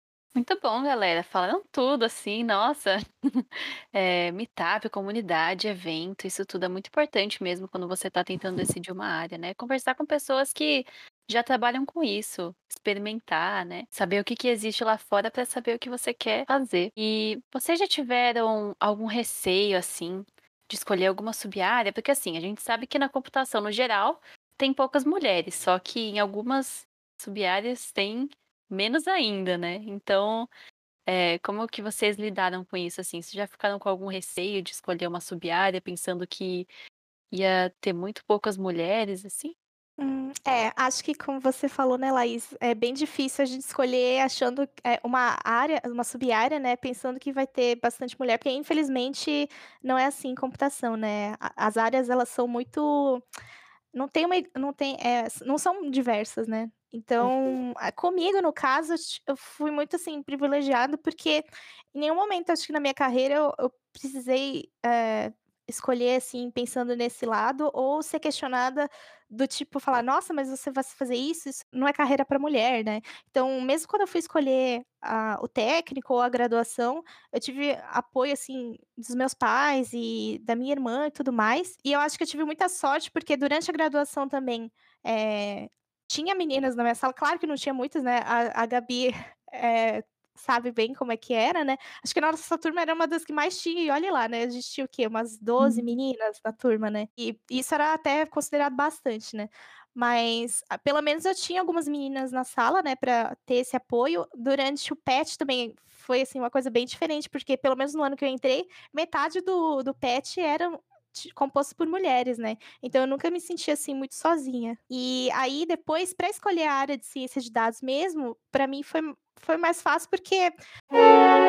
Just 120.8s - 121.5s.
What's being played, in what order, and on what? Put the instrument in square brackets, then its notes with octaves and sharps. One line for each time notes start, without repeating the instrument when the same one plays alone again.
[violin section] C#4 F#4 A4 A#4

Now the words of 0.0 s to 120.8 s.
Muito bom, galera. Falando tudo assim, nossa. É, meetup, comunidade, evento, isso tudo é muito importante mesmo quando você está tentando decidir uma área, né? Conversar com pessoas que já trabalham com isso, experimentar, né? Saber o que, que existe lá fora para saber o que você quer fazer. E vocês já tiveram algum receio, assim, de escolher alguma sub-área? Porque, assim, a gente sabe que na computação, no geral, tem poucas mulheres, só que em algumas sub-áreas tem menos ainda, né? Então, é, como que vocês lidaram com isso, assim? Vocês já ficaram com algum receio de escolher uma sub-área, pensando que ia ter muito poucas mulheres, assim? Hum, é, acho que como você falou, né, Laís, é bem difícil a gente escolher achando é, uma área, uma sub-área, né, pensando que vai ter bastante mulher, porque infelizmente não é assim em computação, né? As áreas elas são muito não tem uma, não tem, é, não são diversas, né? Então, comigo, no caso, eu fui muito, assim, privilegiado, porque em nenhum momento, acho que na minha carreira, eu, eu precisei é, escolher, assim, pensando nesse lado, ou ser questionada do tipo, falar, nossa, mas você vai fazer isso? Isso não é carreira para mulher, né? Então, mesmo quando eu fui escolher a, o técnico ou a graduação, eu tive apoio, assim, dos meus pais e da minha irmã e tudo mais, e eu acho que eu tive muita sorte, porque durante a graduação também, é, tinha meninas na minha sala, claro que não tinha muitas, né? A, a Gabi é, sabe bem como é que era, né? Acho que a nossa turma era uma das que mais tinha, e olha lá, né? A gente tinha o quê? Umas 12 hum. meninas na turma, né? E isso era até considerado bastante, né? Mas ah, pelo menos eu tinha algumas meninas na sala, né, para ter esse apoio. Durante o PET também foi assim uma coisa bem diferente, porque pelo menos no ano que eu entrei, metade do, do PET eram composto por mulheres, né? Então eu nunca me senti assim muito sozinha. E aí depois para escolher a área de ciência de dados mesmo, para mim foi foi mais fácil porque